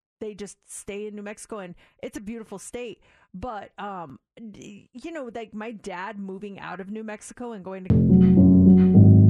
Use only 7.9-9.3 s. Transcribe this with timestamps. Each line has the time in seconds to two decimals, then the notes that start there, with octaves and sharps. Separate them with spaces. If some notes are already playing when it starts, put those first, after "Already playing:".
Already playing: F1
8.09 F#3
8.37 F#2
8.66 F#3
8.94 G#1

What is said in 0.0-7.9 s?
they just stay in New Mexico and it's a beautiful state. But um, you know, like my dad moving out of New Mexico and going to